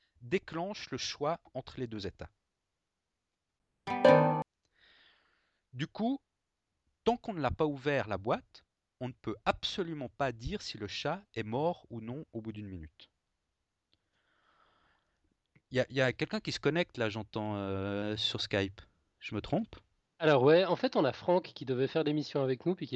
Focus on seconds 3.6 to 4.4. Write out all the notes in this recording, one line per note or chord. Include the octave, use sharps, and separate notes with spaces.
G3 B3
D#3 B3 C#4 D4 C5 D5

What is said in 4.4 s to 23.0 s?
Du coup, tant qu'on ne l'a pas ouvert la boîte, on ne peut absolument pas dire si le chat est mort ou non au bout d'une minute. Il y a, quelqu'un qui se connecte là, j'entends, euh, sur Skype. Je me trompe? Alors ouais, en fait, on a Franck qui devait faire l'émission avec nous, puis qui